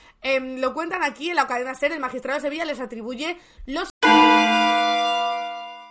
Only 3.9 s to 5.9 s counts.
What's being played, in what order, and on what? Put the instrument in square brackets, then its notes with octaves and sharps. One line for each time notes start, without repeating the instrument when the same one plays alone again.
[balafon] A3 D#4 A5 [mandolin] B4 [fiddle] F5 D6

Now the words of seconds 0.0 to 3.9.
Em, lo cuentan aquí en la cadena SER, el magistrado de Sevilla les atribuye los